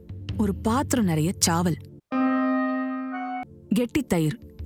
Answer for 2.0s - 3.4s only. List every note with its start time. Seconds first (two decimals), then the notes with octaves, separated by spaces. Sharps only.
2.12 C4 D#5
3.13 F#5